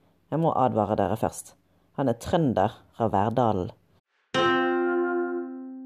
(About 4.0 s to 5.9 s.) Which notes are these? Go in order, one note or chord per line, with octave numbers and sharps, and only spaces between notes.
C4 F4